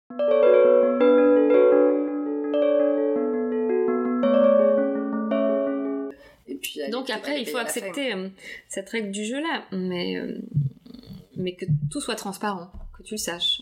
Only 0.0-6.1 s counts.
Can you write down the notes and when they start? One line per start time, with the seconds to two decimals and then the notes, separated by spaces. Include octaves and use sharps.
0.10 B3
0.19 D5
0.28 A4 C#5
0.43 F#4 B4
0.54 C#5
0.65 B3
0.83 B3
1.00 D4 B4
1.18 D4
1.36 A4
1.50 B4
1.54 F#4 C#5
1.72 D4
1.90 D4
2.08 D4
2.26 A4
2.44 D4
2.54 D5
2.62 A4 C#5
2.80 D4
2.98 A4
3.16 B3
3.34 B3
3.52 A4
3.69 F#4
3.88 B3
4.05 B3
4.23 A3 C#5
4.34 D5
4.42 A3 C#5
4.59 G#4
4.78 C#4
4.95 A3
5.13 A3
5.31 C#4 C#5 E5
5.49 G#4
5.67 C#4
5.85 G#4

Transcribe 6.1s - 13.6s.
et puis, Donc après, il faut accepter cette règle du jeu là, mais mais que tout soit transparent que tu le saches.